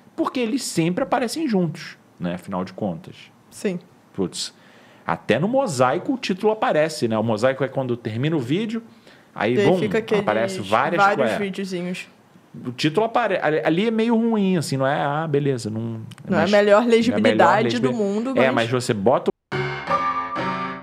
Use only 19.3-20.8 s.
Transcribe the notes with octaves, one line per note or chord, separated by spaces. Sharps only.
C#2 F#4
A1 F2 C4 C#5 D6
G#1 C3 F#3